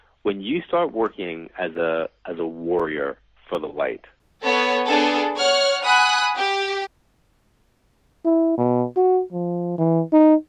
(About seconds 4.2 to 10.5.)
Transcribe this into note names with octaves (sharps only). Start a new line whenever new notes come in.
B3 A4 C#5
B3 D4 G#4 A4
C#5 F#5 F6
F#5 G#5 B5 D#6 F#6
G4
E4
B2
F#4
F3
E3
D#4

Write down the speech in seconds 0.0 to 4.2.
when you start working as a as a warrior for the light,